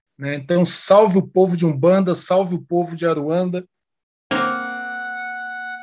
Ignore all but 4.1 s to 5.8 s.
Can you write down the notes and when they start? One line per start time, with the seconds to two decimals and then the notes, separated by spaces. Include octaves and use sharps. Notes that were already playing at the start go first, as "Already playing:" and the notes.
4.31 A#3 C4 F#5